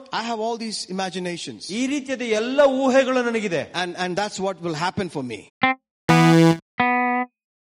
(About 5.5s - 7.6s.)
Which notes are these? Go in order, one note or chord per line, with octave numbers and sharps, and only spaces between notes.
C4
E3 B3
B3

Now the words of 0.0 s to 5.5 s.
I have all these imaginations. ಈ ರೀತಿಯಾದ ಎಲ್ಲ ಊಹೆಗಳು ನನಗಿದೆ And, and that's what will happen for me.